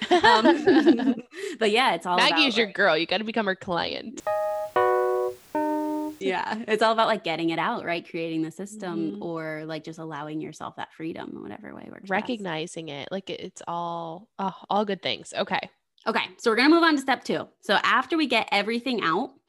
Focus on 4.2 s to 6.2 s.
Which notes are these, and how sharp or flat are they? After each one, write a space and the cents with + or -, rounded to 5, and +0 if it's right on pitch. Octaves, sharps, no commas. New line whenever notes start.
D#5 +0 G#5 +0
F#4 +0 B4 +0 D5 +30
D#4 -40 G4 +0